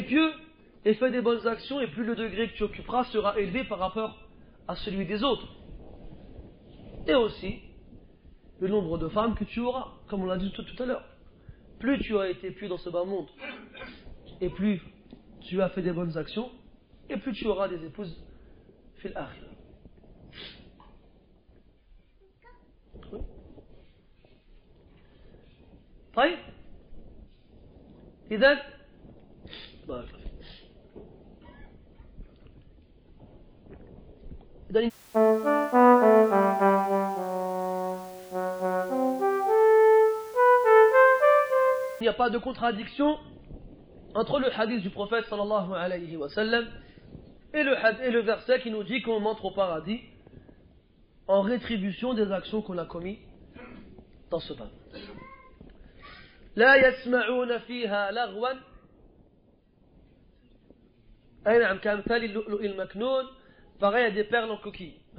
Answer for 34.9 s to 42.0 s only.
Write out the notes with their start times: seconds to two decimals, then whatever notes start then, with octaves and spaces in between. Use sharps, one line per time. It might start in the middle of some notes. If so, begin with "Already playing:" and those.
35.15 A3
35.45 D4
35.73 B3
36.02 A3
36.31 G3
36.60 G3
36.88 G3
37.17 F#3
38.33 F#3
38.61 F#3
38.90 C4
39.20 G4
39.49 A4
40.36 B4
40.64 A4
40.93 C5
41.22 D5
41.51 C5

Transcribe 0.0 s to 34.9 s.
pieux et fait des bonnes actions, et plus le degré que tu occuperas sera élevé par rapport à celui des autres. Et aussi, le nombre de femmes que tu auras, comme on l'a dit tout, à l'heure. Plus tu as été pieux dans ce bas monde, et plus tu as fait des bonnes actions, et plus tu auras des épouses fil طيب إذا il